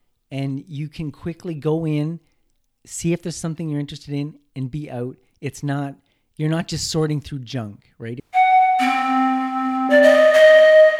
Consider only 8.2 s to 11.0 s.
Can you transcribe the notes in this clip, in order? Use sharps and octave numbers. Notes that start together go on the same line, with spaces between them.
F#5
C4
D5
D#5
D#5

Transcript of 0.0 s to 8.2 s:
and you can quickly go in, see if there's something you're interested in, and be out. It's not you're not just sorting through junk, right?